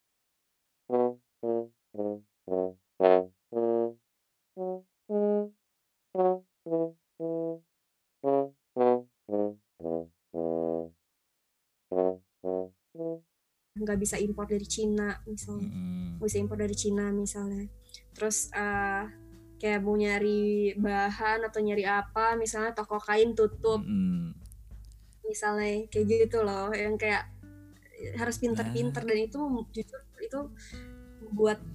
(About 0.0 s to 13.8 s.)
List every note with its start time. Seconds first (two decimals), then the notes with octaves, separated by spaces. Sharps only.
0.90 B2
1.43 A#2
1.95 G#2
2.48 F#2
3.00 F#2
3.53 A#2
4.57 F#3
5.10 G#3
6.15 F#3
6.67 E3
7.20 E3
8.24 C#3
8.77 B2
9.29 G#2
9.82 E2
10.34 E2
11.91 F#2
12.44 F#2
12.96 E3